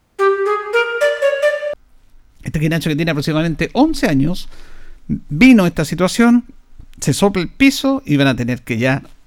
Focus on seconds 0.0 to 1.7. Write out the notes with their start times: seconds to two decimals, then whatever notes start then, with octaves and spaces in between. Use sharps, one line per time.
0.19 G4
0.46 G#4
0.73 A#4
1.01 D5
1.22 C#5
1.42 D5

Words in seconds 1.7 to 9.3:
este gimnasio que tiene aproximadamente 11 años, vino esta situación, se sopla el piso y van a tener que ya